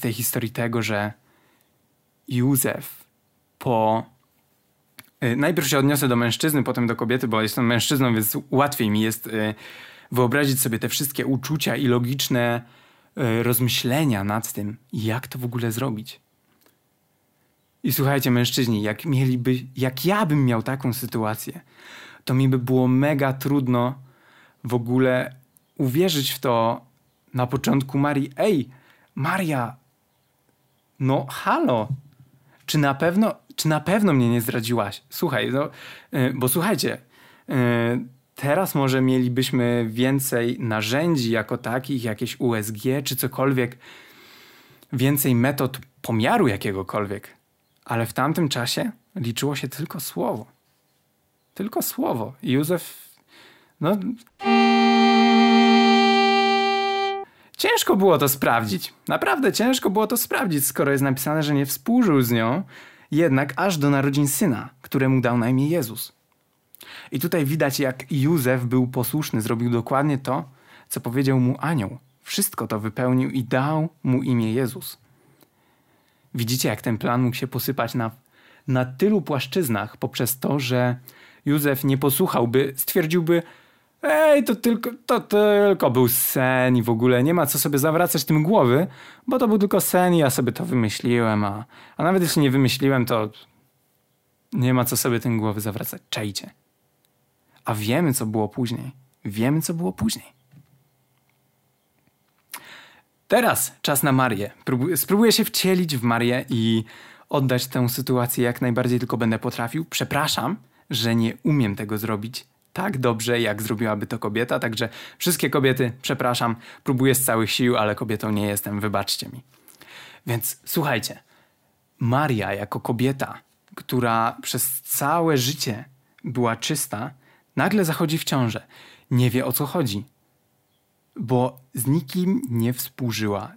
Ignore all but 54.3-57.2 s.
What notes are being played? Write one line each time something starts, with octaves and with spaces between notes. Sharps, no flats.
A#3 G4